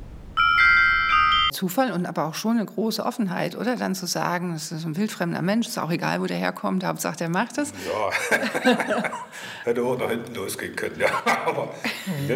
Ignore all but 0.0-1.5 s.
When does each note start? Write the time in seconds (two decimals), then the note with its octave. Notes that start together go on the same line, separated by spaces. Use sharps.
0.37 E6 F6 D7
0.58 F6 G6 B6 C7
0.77 G6
1.09 D#6 F6 G6 D7
1.32 G7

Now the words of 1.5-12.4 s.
Zufall und aber auch schon eine große Offenheit, oder? Dann zu sagen, es ist ein wildfremder Mensch, ist auch egal, wo der herkommt, Hauptsache der macht es. Ja, hätte auch nach hinten losgehen können, ja. Aber nee,